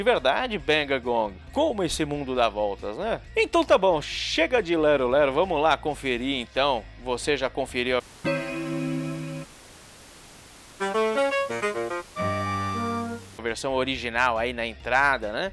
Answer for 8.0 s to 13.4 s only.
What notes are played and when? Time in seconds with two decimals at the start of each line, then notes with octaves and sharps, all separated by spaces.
8.24 D#3 C4 E4 C#5 D#7
10.80 G3
10.94 A3
11.15 C#4
11.31 C#5
11.49 A#2
11.61 G#3
11.74 A#2
11.89 F3
12.16 G2 D#5 D6
12.45 G#5
12.74 A#3 A#4